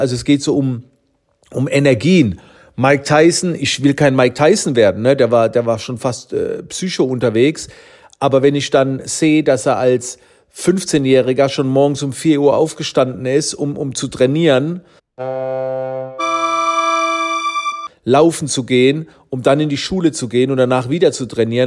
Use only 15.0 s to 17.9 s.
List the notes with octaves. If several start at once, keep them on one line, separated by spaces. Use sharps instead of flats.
C3
E4 D6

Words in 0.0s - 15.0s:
Also es geht so um um Energien. Mike Tyson, ich will kein Mike Tyson werden, ne? der war, der war schon fast äh, psycho unterwegs. Aber wenn ich dann sehe, dass er als 15-Jähriger schon morgens um 4 Uhr aufgestanden ist, um, um zu trainieren,